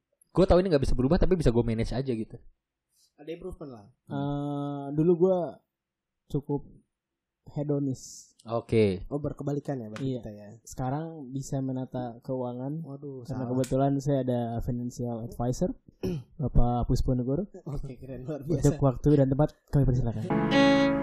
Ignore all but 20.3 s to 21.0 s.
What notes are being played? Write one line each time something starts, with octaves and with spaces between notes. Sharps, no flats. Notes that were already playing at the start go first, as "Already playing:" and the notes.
Already playing: C#2 C#3 E3 A3
C#4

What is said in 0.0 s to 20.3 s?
gue tahu ini nggak bisa berubah tapi bisa gue manage aja gitu. Ada improvement lah. Eh, dulu gue cukup hedonis. Oke. Oh berkebalikan ya berarti Iya. kita ya. Sekarang bisa menata keuangan. Waduh, Karena salah. kebetulan saya ada financial advisor, Bapak Puspo Negoro. Oke, keren luar Untuk biasa. waktu dan tempat kami persilakan.